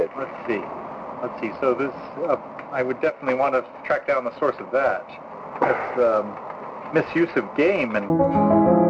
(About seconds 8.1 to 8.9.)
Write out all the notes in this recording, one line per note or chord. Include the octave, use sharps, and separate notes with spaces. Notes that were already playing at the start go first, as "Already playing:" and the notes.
Already playing: E3
C#4
G#3
E4
F3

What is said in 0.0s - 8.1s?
it. Let's see. Let's see. So this, uh, I would definitely want to track down the source of that. That's um, misuse of game and